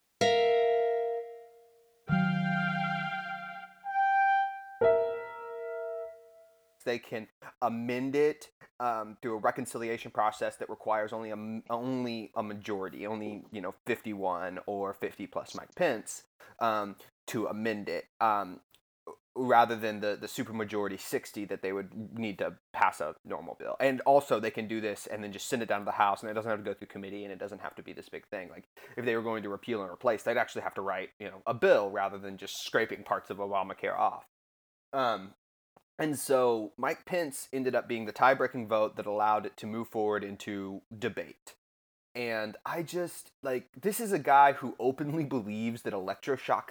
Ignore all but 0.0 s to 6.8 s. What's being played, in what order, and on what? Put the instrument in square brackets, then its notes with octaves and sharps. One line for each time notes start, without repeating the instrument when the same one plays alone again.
[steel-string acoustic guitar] A#4 E5 F5
[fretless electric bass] D#3 F#3 [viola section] F5 G5
[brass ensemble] G5
[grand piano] A#4 E5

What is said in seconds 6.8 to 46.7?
they can amend it um, through a reconciliation process that requires only a only a majority, only you know 51 or 50 plus Mike Pence um, to amend it. Um, rather than the, the supermajority 60 that they would need to pass a normal bill. And also they can do this and then just send it down to the House and it doesn't have to go through committee and it doesn't have to be this big thing. Like if they were going to repeal and replace, they'd actually have to write, you know, a bill rather than just scraping parts of Obamacare off. Um, and so Mike Pence ended up being the tie-breaking vote that allowed it to move forward into debate. And I just like this is a guy who openly believes that electroshock